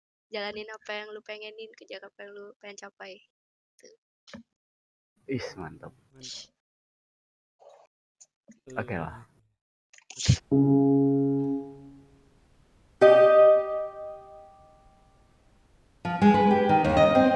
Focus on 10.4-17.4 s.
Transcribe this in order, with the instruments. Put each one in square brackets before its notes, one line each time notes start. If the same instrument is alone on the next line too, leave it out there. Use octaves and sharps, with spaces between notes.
[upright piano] C#3
[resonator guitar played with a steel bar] G4 D#5
[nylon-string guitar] F3
G#3
B4
G4
D#3
D#2
D#5
C4